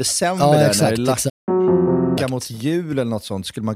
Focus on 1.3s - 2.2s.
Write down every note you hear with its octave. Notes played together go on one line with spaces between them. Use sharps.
F#3
F2
C3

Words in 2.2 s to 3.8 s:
exakt. mot jul eller något sånt. Skulle man